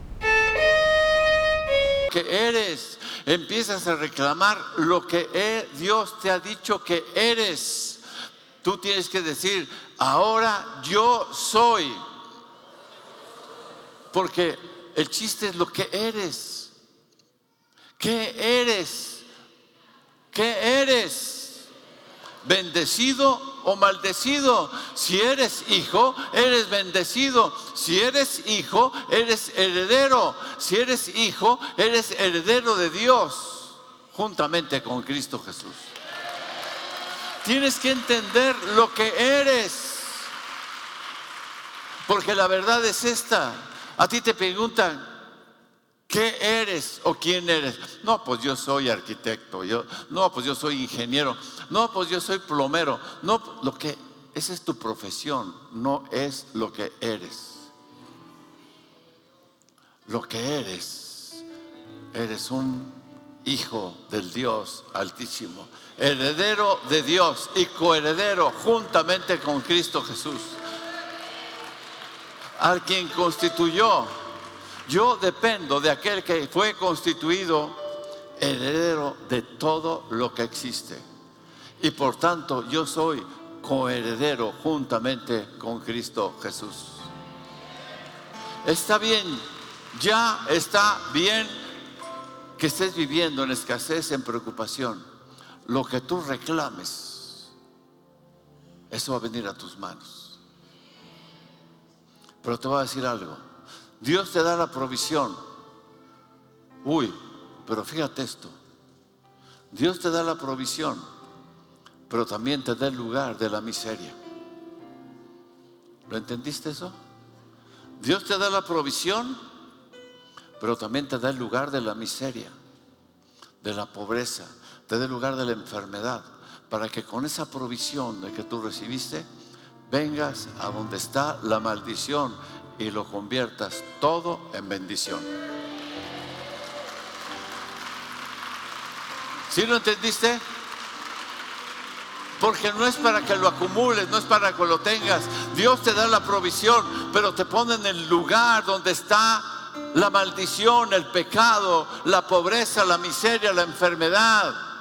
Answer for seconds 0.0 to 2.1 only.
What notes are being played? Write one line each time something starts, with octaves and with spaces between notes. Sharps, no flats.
A4
D#5
C#5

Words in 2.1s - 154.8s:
que eres. Empiezas a reclamar lo que e, Dios te ha dicho que eres. Tú tienes que decir, ahora yo soy. Porque el chiste es lo que eres. ¿Qué eres? ¿Qué eres? ¿Bendecido o maldecido? Si eres hijo, eres bendecido. Si eres hijo, eres heredero. Si eres hijo, eres heredero de Dios, juntamente con Cristo Jesús. Tienes que entender lo que eres. Porque la verdad es esta. A ti te preguntan, ¿Qué eres o quién eres? No, pues yo soy arquitecto. Yo, no, pues yo soy ingeniero. No, pues yo soy plomero. No, lo que esa es tu profesión, no es lo que eres. Lo que eres, eres un hijo del Dios Altísimo, heredero de Dios y coheredero juntamente con Cristo Jesús, al quien constituyó yo dependo de aquel que fue constituido heredero de todo lo que existe. Y por tanto yo soy coheredero juntamente con Cristo Jesús. Está bien, ya está bien que estés viviendo en escasez, en preocupación. Lo que tú reclames, eso va a venir a tus manos. Pero te voy a decir algo Dios te da la provisión. Uy, pero fíjate esto. Dios te da la provisión, pero también te da el lugar de la miseria. ¿Lo entendiste eso? Dios te da la provisión, pero también te da el lugar de la miseria, de la pobreza, te da el lugar de la enfermedad, para que con esa provisión de que tú recibiste, vengas a donde está la maldición y lo conviertas todo en bendición. ¿Sí lo entendiste? Porque no es para que lo acumules, no es para que lo tengas. Dios te da la provisión, pero te pone en el lugar donde está la maldición, el pecado, la pobreza, la miseria, la enfermedad,